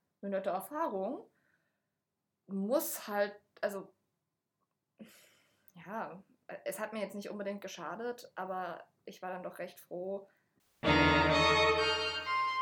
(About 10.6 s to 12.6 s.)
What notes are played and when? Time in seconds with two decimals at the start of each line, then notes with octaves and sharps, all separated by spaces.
10.82 E2 D3 D#3 D#4 A#5
11.30 A4 D#5 C#6 D#6
11.76 F6 G6
12.24 C6